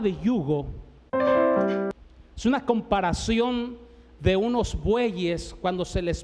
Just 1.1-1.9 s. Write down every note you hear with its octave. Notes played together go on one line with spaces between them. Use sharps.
C4 C5
D5
C5
E4
G3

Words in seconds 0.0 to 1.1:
de yugo,